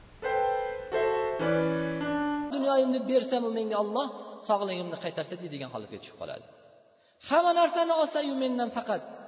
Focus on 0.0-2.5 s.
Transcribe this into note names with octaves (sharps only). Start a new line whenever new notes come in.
A4 B4 C5 G5
F#4 A4 C5 E5
E3 C#4 B4 D5 F#6
D4